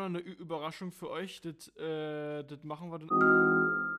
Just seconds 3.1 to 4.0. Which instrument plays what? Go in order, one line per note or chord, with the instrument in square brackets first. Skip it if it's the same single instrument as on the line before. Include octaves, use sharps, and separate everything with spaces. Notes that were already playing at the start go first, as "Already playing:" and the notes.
Already playing: [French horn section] E3 G#3 C4 D#4 F#4 [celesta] D#6
[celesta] F6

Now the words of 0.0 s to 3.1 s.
noch eine Überraschung für euch. Das, äh, das machen wir dann